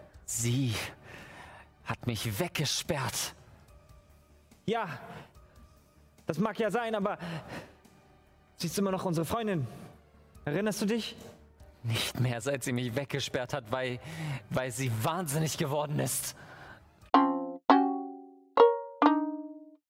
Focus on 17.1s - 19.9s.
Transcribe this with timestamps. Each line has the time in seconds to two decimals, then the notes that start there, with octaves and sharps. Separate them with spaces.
17.14 F3 C4 C#4
17.70 C#4 F#4 G4
18.57 A#4 C#5
19.02 D4 D#4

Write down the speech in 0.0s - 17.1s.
Sie hat mich weggesperrt. Ja, das mag ja sein, aber Sie ist immer noch unsere Freundin. Erinnerst du dich? Nicht mehr, seit sie mich weggesperrt hat, weil, weil sie wahnsinnig geworden ist.